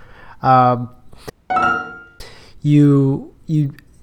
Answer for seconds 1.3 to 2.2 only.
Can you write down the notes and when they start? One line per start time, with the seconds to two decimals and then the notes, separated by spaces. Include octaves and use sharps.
1.50 F#5
1.56 E6
1.62 F6